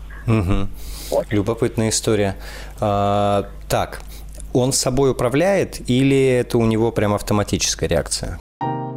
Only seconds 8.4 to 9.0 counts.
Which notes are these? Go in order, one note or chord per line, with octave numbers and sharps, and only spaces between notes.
C3 D#3 A#3 G5 A#5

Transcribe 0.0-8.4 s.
Угу. Вот. Любопытная история. А, так, он собой управляет или это у него прям автоматическая реакция?